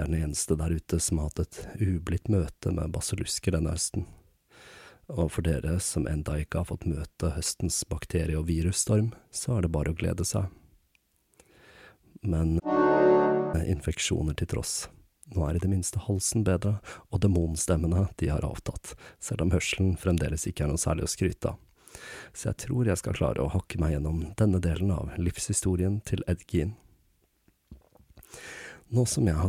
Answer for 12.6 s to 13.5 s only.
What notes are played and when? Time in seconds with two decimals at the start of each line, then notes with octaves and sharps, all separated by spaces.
12.64 D2 F#3 D4 D#4 F#4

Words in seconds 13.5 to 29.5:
infeksjoner til tross, nå er i det minste halsen bedre, og demonstemmene, de har avtatt, selv om hørselen fremdeles ikke er noe særlig å skryte av. Så jeg tror jeg skal klare å hakke meg gjennom denne delen av livshistorien til Ed Gein. Nå som jeg har